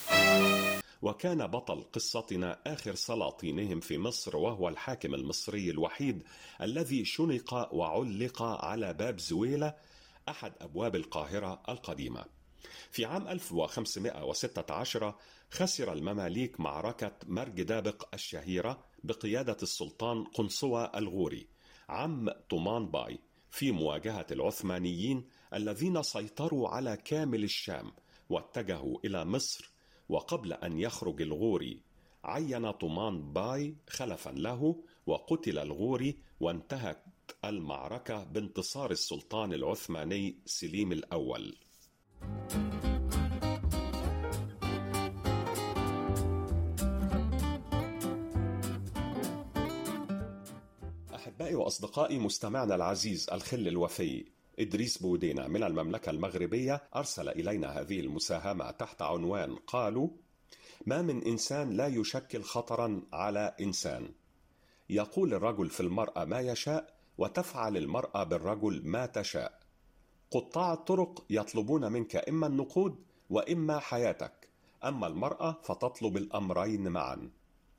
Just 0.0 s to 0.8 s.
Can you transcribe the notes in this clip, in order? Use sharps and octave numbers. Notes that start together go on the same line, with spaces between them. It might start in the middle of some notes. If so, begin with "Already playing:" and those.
G2 E3 G3 E5
D#5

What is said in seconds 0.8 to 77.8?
وكان بطل قصتنا آخر سلاطينهم في مصر وهو الحاكم المصري الوحيد الذي شنق وعلق على باب زويلة أحد أبواب القاهرة القديمة. في عام 1516 خسر المماليك معركة مرج دابق الشهيرة بقيادة السلطان قنصوة الغوري عم طومان باي في مواجهة العثمانيين الذين سيطروا على كامل الشام واتجهوا إلى مصر وقبل أن يخرج الغوري. عين طومان باي خلفا له وقتل الغوري وانتهت المعركة بانتصار السلطان العثماني سليم الأول. أحبائي وأصدقائي مستمعنا العزيز الخل الوفي. إدريس بودينا من المملكة المغربية أرسل إلينا هذه المساهمة تحت عنوان قالوا ما من إنسان لا يشكل خطرا على إنسان. يقول الرجل في المرأة ما يشاء وتفعل المرأة بالرجل ما تشاء. قطاع الطرق يطلبون منك إما النقود وإما حياتك. أما المرأة فتطلب الأمرين معا.